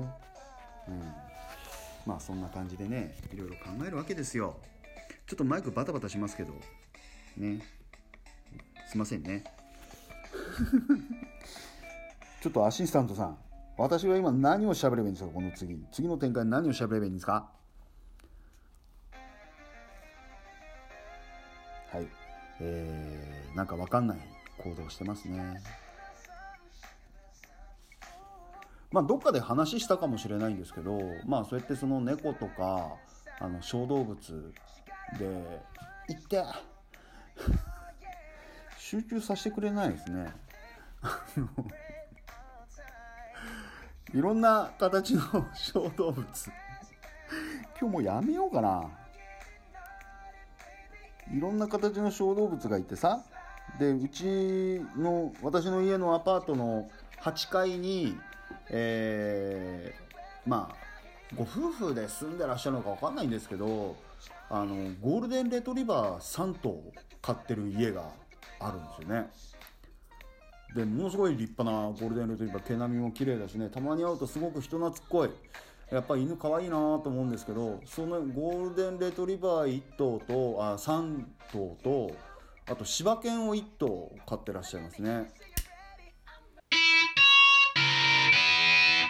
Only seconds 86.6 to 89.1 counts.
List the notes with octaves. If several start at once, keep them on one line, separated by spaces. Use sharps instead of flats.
E4
C#5
E4 A#4
B3 E4